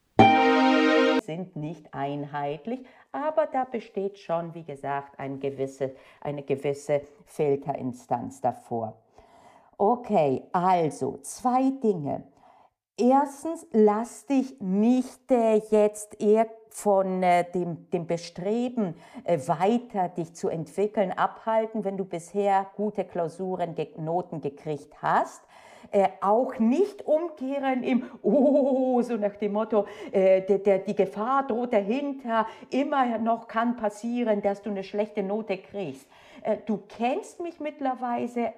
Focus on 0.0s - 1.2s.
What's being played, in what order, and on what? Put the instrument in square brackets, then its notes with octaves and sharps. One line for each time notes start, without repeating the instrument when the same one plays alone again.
[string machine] C4 D#4 A#4 [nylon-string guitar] G5